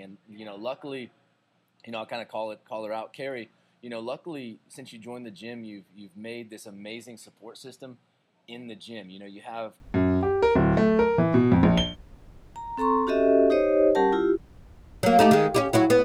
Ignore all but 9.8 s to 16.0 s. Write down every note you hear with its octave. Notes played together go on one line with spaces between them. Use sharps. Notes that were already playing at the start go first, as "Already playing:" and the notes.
F#2
G4
A#4
D1
A3
A#4
E3
B2
F2
A#1
G7
A#5
C4 A4 A#5 C6 C#6
C#4 F#4 G4 A4 D#5 E5
D#4 G4 C5 C#5 D#5
G3 C#4 G4 A#4 F#5 A5
E4 F4 G4
F#3 A#3
A3 D#4 G4
D#3 G#3
C#4 E4 G4
F#3 E4 F#4
B3